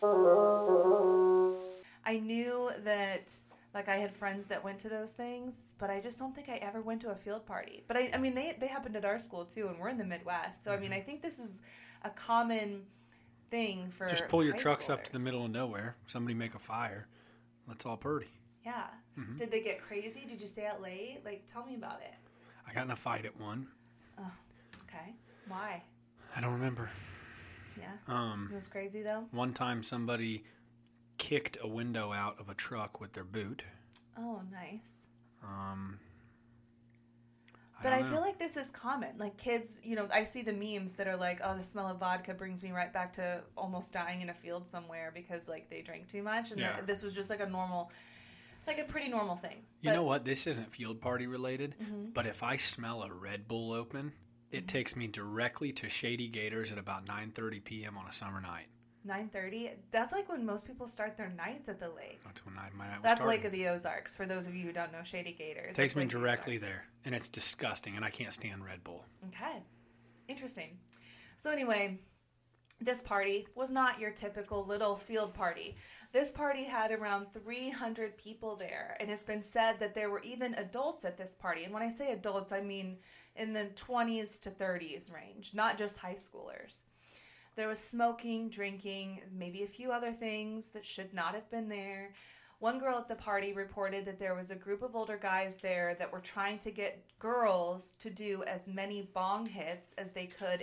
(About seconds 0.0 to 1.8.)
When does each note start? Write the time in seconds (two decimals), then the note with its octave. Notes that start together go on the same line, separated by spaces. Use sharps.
0.02 G#3
0.13 F#3
0.24 F3
0.35 G#3
0.67 F#3
0.75 F3
0.83 F#3
0.91 G#3
1.00 F#3